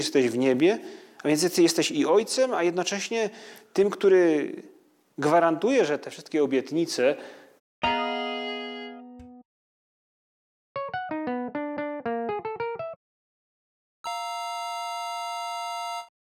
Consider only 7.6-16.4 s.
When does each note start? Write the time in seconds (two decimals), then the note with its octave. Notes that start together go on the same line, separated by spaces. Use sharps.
7.83 B3 G#4 D#5 F5 A#5
10.76 C#5
10.94 F#5
11.11 D#4
11.27 B3
11.55 D4
11.78 D4
12.06 A#3
12.29 G#4
12.45 A4
12.60 A#4
12.79 E5
14.04 F5 A#5 E6